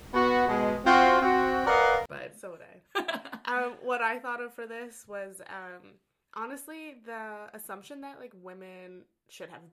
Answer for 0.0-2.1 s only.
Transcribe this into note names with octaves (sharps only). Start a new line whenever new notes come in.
B3 F#4
B2 G#3
C4 F4 F#4
C4 F#4
A#4 B4 D5 D#5 F5 F#5